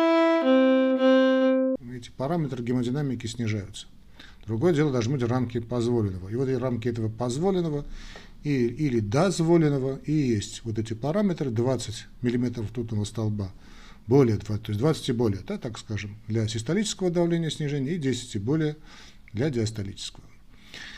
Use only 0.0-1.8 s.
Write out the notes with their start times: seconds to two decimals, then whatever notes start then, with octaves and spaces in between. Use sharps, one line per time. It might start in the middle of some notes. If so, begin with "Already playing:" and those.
Already playing: E4
0.44 C4
0.97 C4